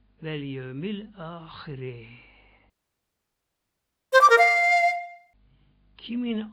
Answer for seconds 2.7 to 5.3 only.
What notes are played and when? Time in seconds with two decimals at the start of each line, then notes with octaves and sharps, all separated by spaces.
4.13 C5
4.21 D6
4.30 A#4
4.38 F5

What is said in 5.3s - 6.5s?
Kimin